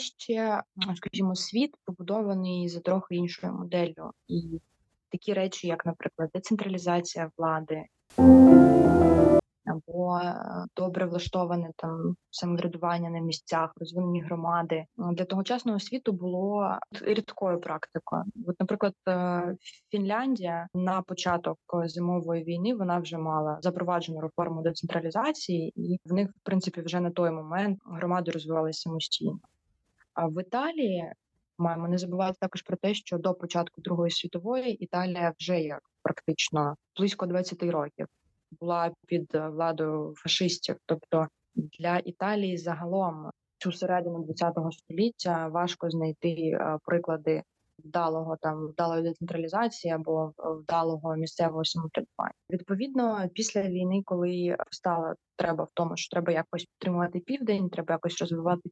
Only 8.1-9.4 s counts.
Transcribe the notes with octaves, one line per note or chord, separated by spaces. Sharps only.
F2 C4
E4
D3 F4
E2 F4
F4
E4
B2 D4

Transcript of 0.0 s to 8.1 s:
ще, скажімо, світ побудований за трохи іншою моделлю, і такі речі, як, наприклад, децентралізація влади,